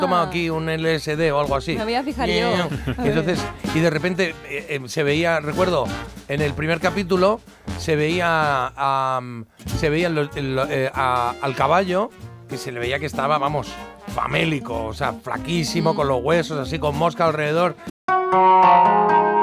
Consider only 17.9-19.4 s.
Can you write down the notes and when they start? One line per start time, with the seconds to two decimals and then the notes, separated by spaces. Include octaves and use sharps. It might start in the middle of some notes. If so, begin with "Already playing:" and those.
18.08 F#4
18.32 F#3
18.63 F3
18.85 G#3
19.09 D#4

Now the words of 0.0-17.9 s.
tomado aquí un LSD o algo así. Me voy a fijar yo. Y entonces, y de repente eh, eh, se veía, recuerdo, en el primer capítulo se veía, se veía los- eh, al caballo que se le veía que estaba, vamos, famélico, o sea, flaquísimo, con los huesos así, con mosca alrededor,